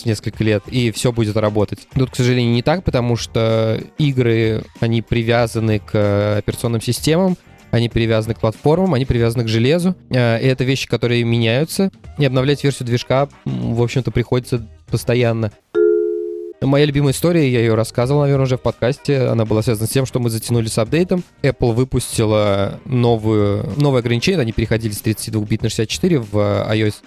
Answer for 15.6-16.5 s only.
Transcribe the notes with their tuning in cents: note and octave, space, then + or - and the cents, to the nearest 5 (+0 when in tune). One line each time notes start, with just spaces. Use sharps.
F4 +0 G#4 +35